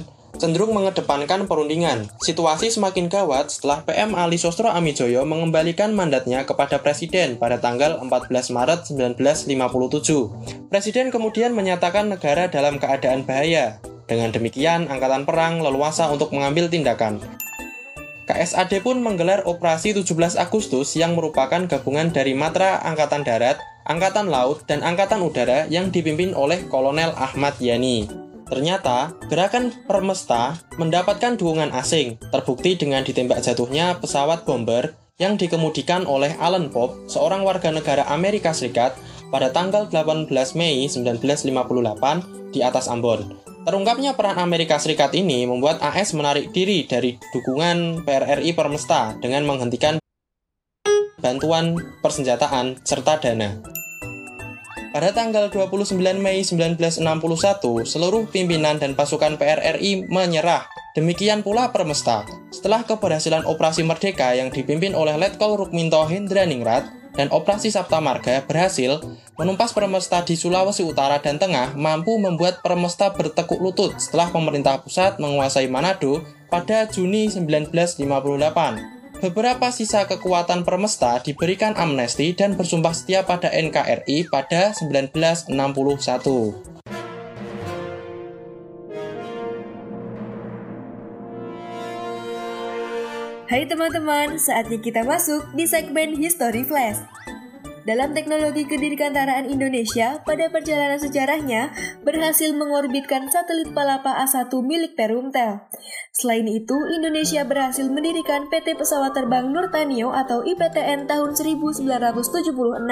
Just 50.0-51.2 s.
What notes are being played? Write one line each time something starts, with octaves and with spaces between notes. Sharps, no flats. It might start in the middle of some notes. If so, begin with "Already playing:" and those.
G#4